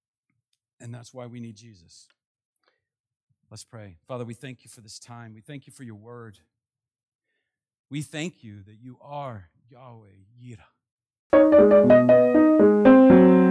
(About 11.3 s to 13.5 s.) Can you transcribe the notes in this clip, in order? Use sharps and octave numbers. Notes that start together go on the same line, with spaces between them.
D#4 C#5
D5
G#3
D5
B2
D#5
B3 D#5
D#4
G#3
C4
F#3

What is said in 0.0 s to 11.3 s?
And that's why we need Jesus. Let's pray. Father, we thank you for this time. We thank you for your word. We thank you that you are Yahweh Yireh,